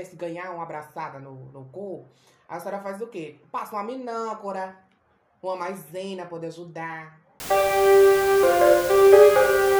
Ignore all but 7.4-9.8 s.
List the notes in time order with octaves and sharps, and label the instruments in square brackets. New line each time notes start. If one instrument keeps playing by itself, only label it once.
[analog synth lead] G4 [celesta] D5
[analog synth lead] F4 [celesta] C5
[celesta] D5
C5
[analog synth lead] G4
[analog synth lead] G#4 [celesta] D5
[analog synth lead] G4 [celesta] C5